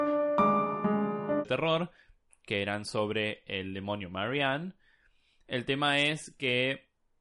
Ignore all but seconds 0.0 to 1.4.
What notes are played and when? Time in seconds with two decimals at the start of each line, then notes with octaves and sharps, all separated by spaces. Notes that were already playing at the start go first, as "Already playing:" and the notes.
Already playing: D4 D6
0.38 G#3 D6
0.84 G#3
1.29 D4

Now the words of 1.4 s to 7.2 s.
terror que eran sobre el demonio Marianne. El tema es que